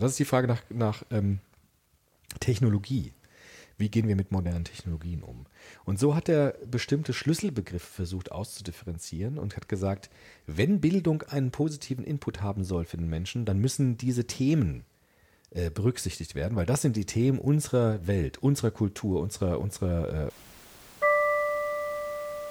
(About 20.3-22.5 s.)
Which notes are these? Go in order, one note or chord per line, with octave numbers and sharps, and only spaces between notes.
D5 D6 B6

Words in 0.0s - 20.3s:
Das ist die Frage nach, nach ähm, Technologie. Wie gehen wir mit modernen Technologien um? Und so hat er bestimmte Schlüsselbegriffe versucht auszudifferenzieren und hat gesagt, wenn Bildung einen positiven Input haben soll für den Menschen, dann müssen diese Themen äh, berücksichtigt werden, weil das sind die Themen unserer Welt, unserer Kultur, unserer, unserer, äh,